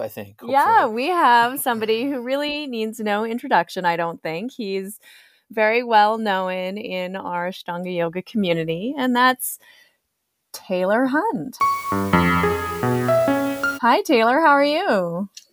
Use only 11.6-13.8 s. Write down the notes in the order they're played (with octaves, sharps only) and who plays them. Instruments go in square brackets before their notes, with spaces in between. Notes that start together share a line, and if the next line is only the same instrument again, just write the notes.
[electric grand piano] C#6
G2
F2
G#4
B2
E5
C#4
F6